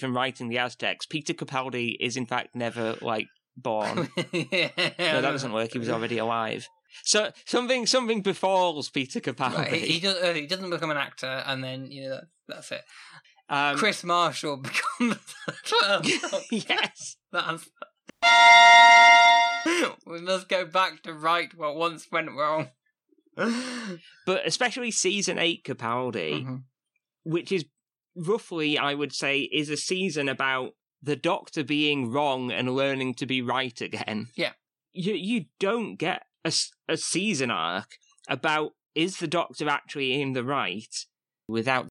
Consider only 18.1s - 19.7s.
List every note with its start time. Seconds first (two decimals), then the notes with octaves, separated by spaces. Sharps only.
18.23 F5 A#5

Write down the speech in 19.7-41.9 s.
we must go back to right what once went wrong. But especially season eight Capaldi, Mhm. which is roughly, I would say, is a season about the Doctor being wrong and learning to be right again. Yeah. You you don't get a, a season arc about is the Doctor actually in the right without